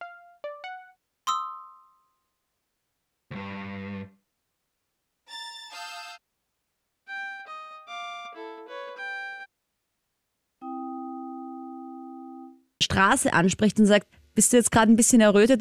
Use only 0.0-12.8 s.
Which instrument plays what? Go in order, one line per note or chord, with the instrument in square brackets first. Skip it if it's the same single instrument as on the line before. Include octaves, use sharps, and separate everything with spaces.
[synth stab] F5
D5
F#5
[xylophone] C6 D#6 E6
[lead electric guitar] D2 G2
[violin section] A#5 A6
F5 A5 D#6 E6 G6
[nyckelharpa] G5
D#5
F5 D6
E4 A4
B4 C#5
G5
[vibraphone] C4 E4 G5 D#6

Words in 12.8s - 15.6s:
Straße anspricht und sagt, bist du jetzt gerade ein bisschen errötet,